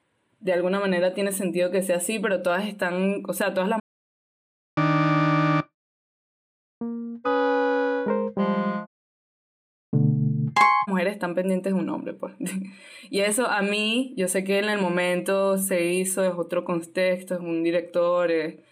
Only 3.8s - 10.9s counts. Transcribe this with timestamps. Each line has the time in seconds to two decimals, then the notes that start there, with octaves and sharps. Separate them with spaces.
4.77 D#3 D4
6.81 A#3
7.25 C#4 B4 D#6
8.06 G#3 A#4 C5
8.37 F3 G3 G#3
9.93 B2 D3 A3
10.56 G#5 C6 C#6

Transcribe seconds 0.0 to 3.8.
de alguna manera tiene sentido que sea así, pero todas están, o sea, todas las